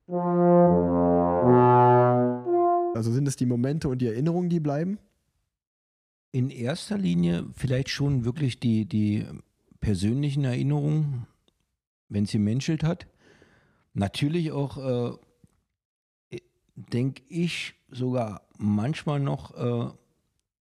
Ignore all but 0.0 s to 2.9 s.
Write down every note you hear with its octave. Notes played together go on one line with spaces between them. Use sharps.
F3
F2
B2
F4